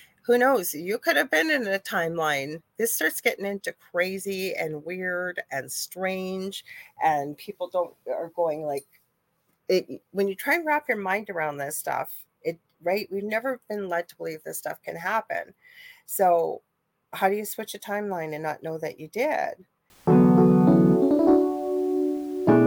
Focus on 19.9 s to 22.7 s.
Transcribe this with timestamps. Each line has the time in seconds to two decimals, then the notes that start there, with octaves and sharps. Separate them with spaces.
20.07 E2 D3 F#3 B3 F#4 A4
20.38 F#4 A4
20.67 C#4 E4
21.02 C#4
21.11 D4
21.19 E4
21.27 D4 F#4
22.47 B2 A3 D4 E4 G#4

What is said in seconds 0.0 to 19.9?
who knows? You could have been in a timeline. This starts getting into crazy and weird and strange, and people don't are going like, it, when you try and wrap your mind around this stuff, it right. We've never been led to believe this stuff can happen. So, how do you switch a timeline and not know that you did?